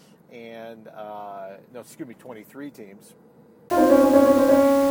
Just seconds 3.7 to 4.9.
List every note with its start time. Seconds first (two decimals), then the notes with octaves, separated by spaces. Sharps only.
3.71 F4
3.77 C4 D#4
3.90 C#4
4.02 C#4
4.13 C#4
4.25 C#4
4.37 C4
4.49 C#4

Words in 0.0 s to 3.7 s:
and uh, no, excuse me, 23 teams,